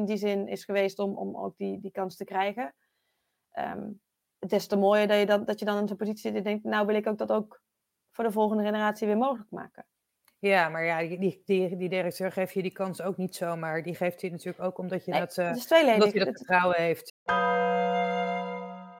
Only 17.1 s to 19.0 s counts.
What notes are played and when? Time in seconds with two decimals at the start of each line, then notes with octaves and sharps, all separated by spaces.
17.29 F#3 B4 F5 B5 D#6 G6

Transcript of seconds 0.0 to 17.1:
die zin is geweest om, om ook die, die kans te krijgen. Um, het is te mooier dat je, dat, dat je dan in zo'n positie zit en denkt, nou wil ik ook dat ook voor de volgende generatie weer mogelijk maken. Ja, maar ja, die, die, die directeur geeft je die kans ook niet zomaar. Die geeft je natuurlijk ook omdat je dat, uh, omdat je dat vertrouwen heeft.